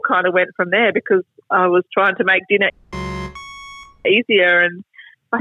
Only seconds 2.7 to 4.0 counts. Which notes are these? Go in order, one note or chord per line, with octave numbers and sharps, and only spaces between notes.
C#2 F#3 C6
C#6